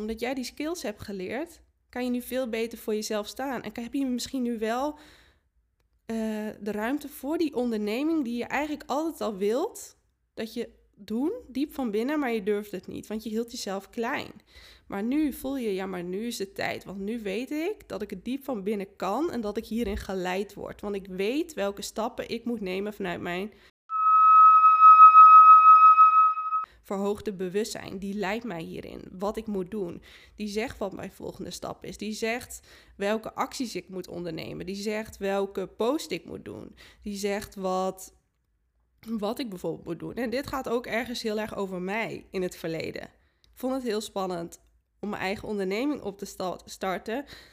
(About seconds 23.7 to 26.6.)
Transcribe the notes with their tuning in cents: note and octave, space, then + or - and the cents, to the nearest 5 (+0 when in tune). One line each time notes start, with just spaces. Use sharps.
D#6 +45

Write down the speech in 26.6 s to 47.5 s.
verhoogde bewustzijn. Die leidt mij hierin, wat ik moet doen. Die zegt wat mijn volgende stap is. Die zegt welke acties ik moet ondernemen. Die zegt welke post ik moet doen. Die zegt wat, wat ik bijvoorbeeld moet doen. En dit gaat ook ergens heel erg over mij in het verleden. Vond het heel spannend om mijn eigen onderneming op te starten.